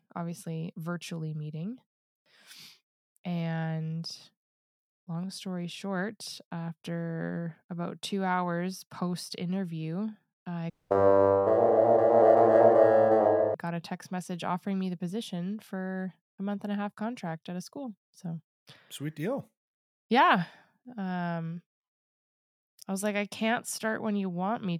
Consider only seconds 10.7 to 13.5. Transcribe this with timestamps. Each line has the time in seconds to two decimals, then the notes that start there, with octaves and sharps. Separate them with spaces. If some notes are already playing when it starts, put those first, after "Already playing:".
10.91 G2
11.46 A2
11.58 A#2
11.72 A2
11.85 A#2
11.97 A2
12.11 A#2
12.22 A2
12.36 A#2
12.48 A2
12.61 A#2
12.74 A2
13.10 A2
13.20 G#2